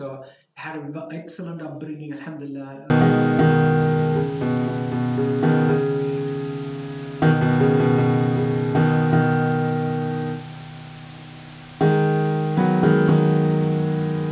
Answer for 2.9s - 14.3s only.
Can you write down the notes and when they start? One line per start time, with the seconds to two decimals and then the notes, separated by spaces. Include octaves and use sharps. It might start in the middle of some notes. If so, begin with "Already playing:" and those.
Already playing: B2 D#3
3.01 D#3 G#3
3.39 B2 D#3
4.16 C#3
4.41 B2
4.67 B2
4.92 B2
5.17 C#3
5.43 B2 D#3
5.68 C#3
7.22 B2 D#3
7.41 B2
7.60 C#3
7.80 B2
7.98 B2
8.37 C#3
8.75 B2 D#3
9.13 B2 D#3
11.81 D#3 G#3
12.57 F#3 B3
12.83 D#3 G#3
13.09 D#3 G#3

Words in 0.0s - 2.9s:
So I had an excellent upbringing, alhamdulillah.